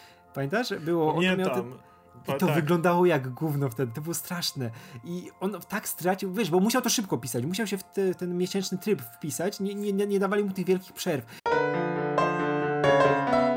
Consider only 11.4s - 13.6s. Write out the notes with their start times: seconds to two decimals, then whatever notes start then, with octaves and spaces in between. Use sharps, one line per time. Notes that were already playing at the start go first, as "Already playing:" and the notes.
11.46 A#4
11.52 D3 B4
11.74 F3
11.96 D3
12.18 F3 C5
12.39 D3
12.62 D3
12.84 C#3 C#5
13.00 C#3 C5
13.27 B3
13.33 E5